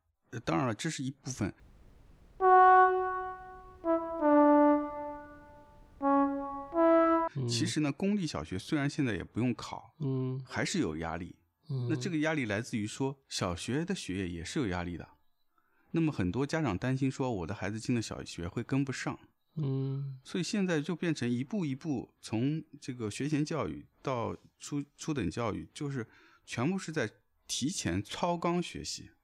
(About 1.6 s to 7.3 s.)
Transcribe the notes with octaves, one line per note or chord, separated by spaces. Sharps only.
F#4
E4
D4
C#4
E4